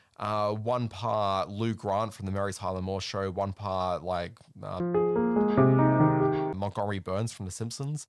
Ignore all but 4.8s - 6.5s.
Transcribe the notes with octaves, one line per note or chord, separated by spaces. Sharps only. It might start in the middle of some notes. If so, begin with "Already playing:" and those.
Already playing: F3 F4
G#4
A#3
G#3
C3
D#4
D#3
G4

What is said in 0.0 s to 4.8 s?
uh, one part Lou Grant from the Mary's Tyler Moore show, one part like uh,